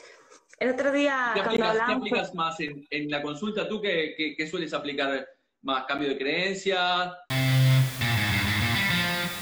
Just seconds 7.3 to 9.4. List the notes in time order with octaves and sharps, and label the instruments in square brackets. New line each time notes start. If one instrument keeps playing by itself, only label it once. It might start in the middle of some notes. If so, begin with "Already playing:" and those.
Already playing: [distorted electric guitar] C3
A#2
G#2
G2
G#2
A#2
G3
F3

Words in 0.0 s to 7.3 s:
El otro día, ¿Qué aplicas, hablamos... ¿qué aplicas más en, en, la consulta? ¿Tú qué, qué, qué, sueles aplicar más? ¿Cambio de creencias?